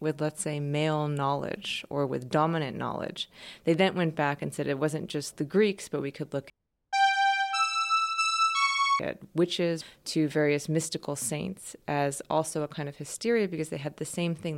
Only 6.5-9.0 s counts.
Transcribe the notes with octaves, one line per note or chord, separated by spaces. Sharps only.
G5
E6
E6
C#6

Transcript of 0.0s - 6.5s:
with, let's say, male knowledge or with dominant knowledge, they then went back and said it wasn't just the Greeks, but we could look